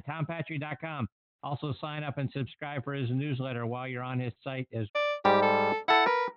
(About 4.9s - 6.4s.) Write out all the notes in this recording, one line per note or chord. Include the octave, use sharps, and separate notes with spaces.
D5
G#2 G3 G4
A4
E4 A4 F#5
A#4 B4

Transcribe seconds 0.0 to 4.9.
tompatri.com. Also sign up and subscribe for his newsletter while you're on his site as